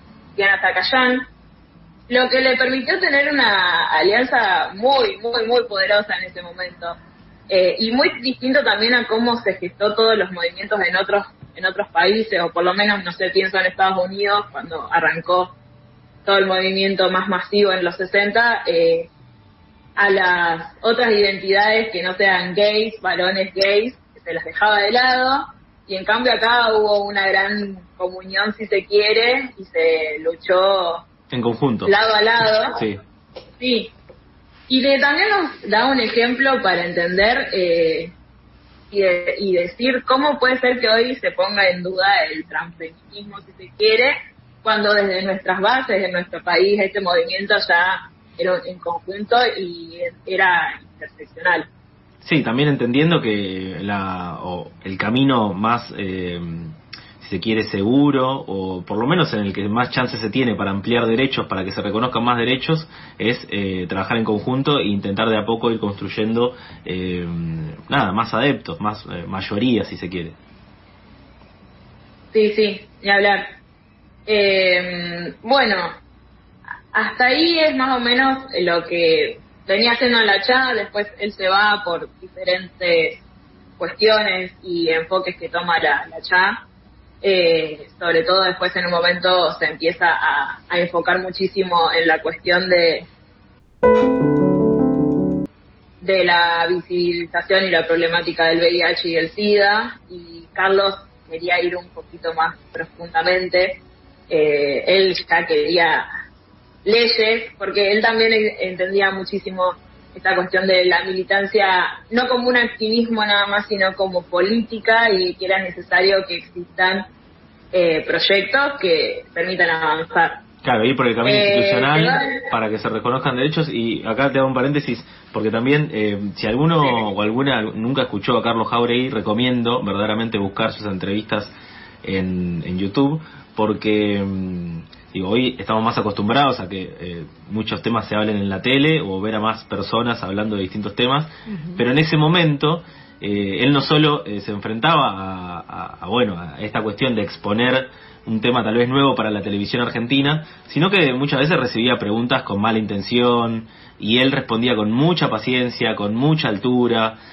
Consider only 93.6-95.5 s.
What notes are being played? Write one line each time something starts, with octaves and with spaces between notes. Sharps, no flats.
A3 B4
C4
D3
F#3
A3
C4
D3
F#3